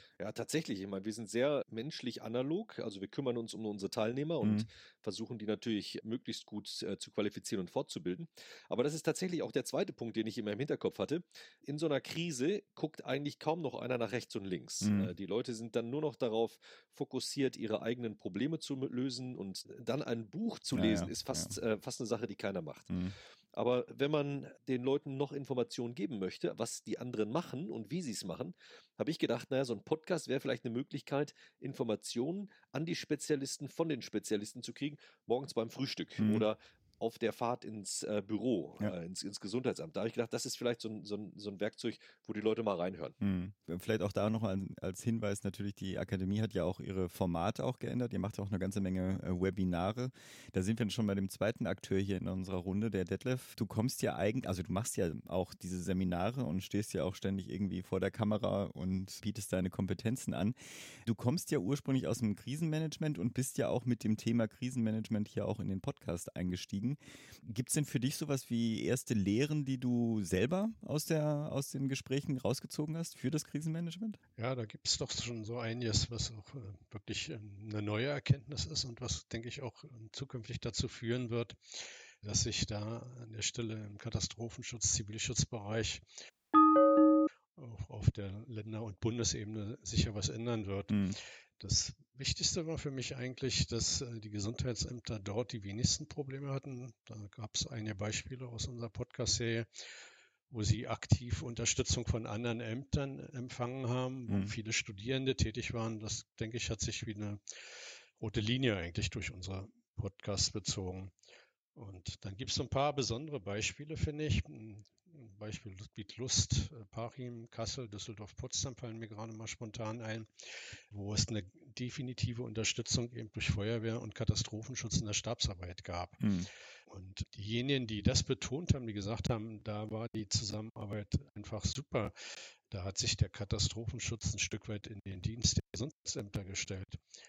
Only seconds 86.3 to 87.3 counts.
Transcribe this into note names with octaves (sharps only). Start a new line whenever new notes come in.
D#4 D#6
C#5
D#4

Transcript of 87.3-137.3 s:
auch auf der Länder- und Bundesebene sicher was ändern wird. Mhm. Das Wichtigste war für mich eigentlich, dass äh, die Gesundheitsämter dort die wenigsten Probleme hatten. Da gab es einige Beispiele aus unserer Podcast-Serie, wo sie aktiv Unterstützung von anderen Ämtern empfangen haben, wo mhm. viele Studierende tätig waren. Das, denke ich, hat sich wie eine rote Linie eigentlich durch unsere Podcast bezogen. Und dann gibt es so ein paar besondere Beispiele, finde ich. Ein Beispiel Ludwig Lust, äh, Parchim, Kassel, Düsseldorf, Potsdam fallen mir gerade mal spontan ein, wo es eine definitive Unterstützung eben durch Feuerwehr und Katastrophenschutz in der Stabsarbeit gab. Mhm. Und diejenigen, die das betont haben, die gesagt haben, da war die Zusammenarbeit einfach super. Da hat sich der Katastrophenschutz ein Stück weit in den Dienst der Gesundheitsämter gestellt